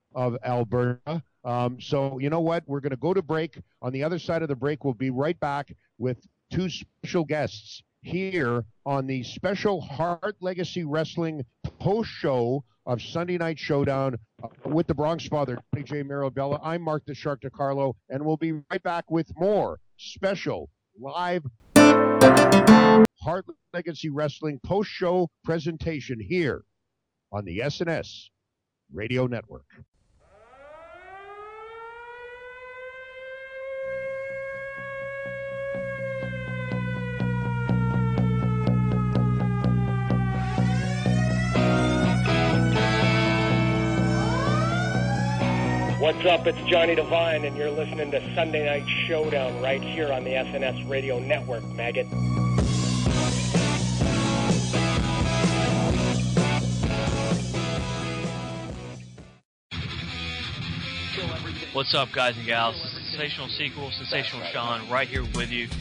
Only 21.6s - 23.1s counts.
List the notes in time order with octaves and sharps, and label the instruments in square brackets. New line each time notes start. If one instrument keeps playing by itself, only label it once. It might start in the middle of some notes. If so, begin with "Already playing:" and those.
[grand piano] A2 A3 C4 A4 [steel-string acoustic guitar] D4
[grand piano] C2 C3 G3 F4 [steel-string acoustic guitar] C4
[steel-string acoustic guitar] D4
G3
[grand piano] F2 D3 F3 C4 [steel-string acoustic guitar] A3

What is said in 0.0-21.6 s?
of Alberta. Um, so you know what? We're going to go to break. On the other side of the break, we'll be right back with two special guests here on the special Hart Legacy Wrestling post show of Sunday Night Showdown uh, with the Bronx Father, J. Marabella. I'm Mark the Shark DiCarlo, and we'll be right back with more special live